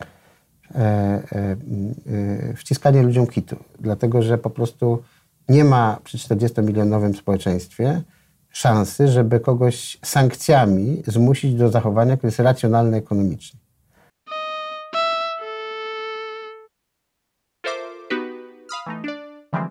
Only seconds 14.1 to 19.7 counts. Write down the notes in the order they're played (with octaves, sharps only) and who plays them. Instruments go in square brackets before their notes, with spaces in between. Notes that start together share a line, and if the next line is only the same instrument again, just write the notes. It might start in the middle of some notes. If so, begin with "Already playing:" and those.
[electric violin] D#5
E5
A4
[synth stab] F4 A4 A#4 C5 E5 D6
B3 D#4 F#4 G4 B4
F5 B5 D#6 F6
E3 A3 D#4
D4 D5
D3 E3 F3 G3 G#3 C4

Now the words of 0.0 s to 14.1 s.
e, e, e wciskanie ludziom kitu, dlatego że po prostu nie ma przy 40-milionowym społeczeństwie szansy, żeby kogoś sankcjami zmusić do zachowania, które jest racjonalne ekonomicznie.